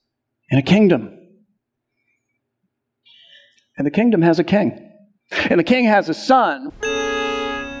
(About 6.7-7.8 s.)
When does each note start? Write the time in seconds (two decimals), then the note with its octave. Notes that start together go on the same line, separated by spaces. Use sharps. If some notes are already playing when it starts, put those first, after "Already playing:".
6.83 B3 C#4 G#4 A4 G#6 E7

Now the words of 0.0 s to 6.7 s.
in a kingdom. And the kingdom has a king. And the king has a son.